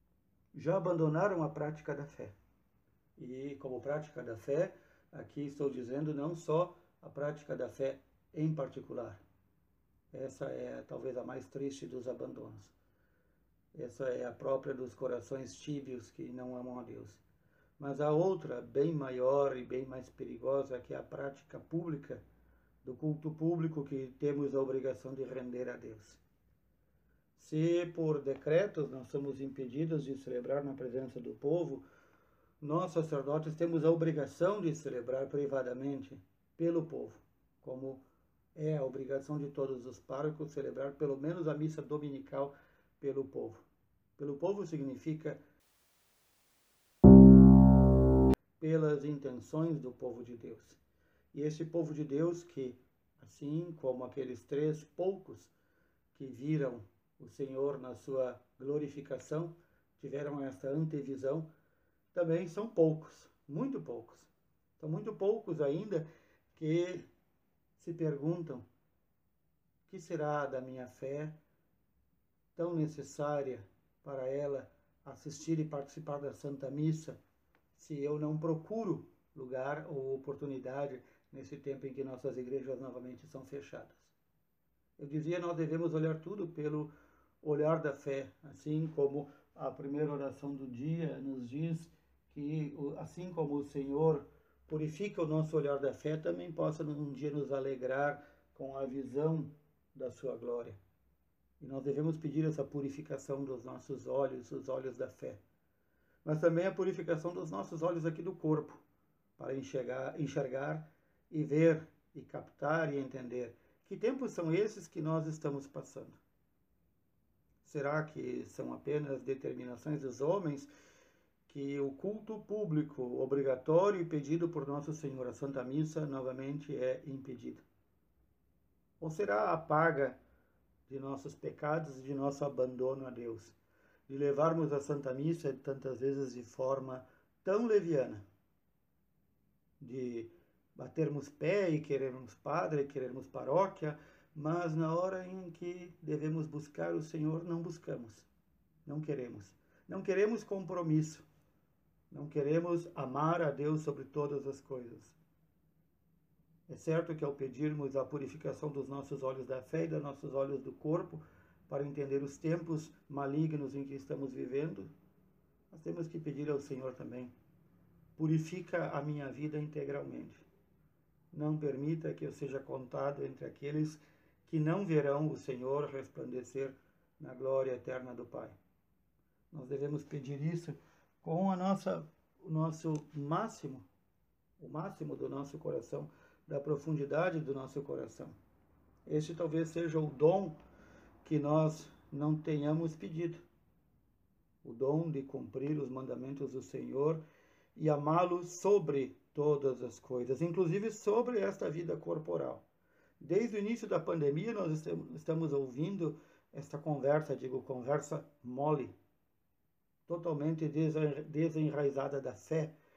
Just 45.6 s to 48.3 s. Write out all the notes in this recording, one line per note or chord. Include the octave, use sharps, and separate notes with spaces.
C2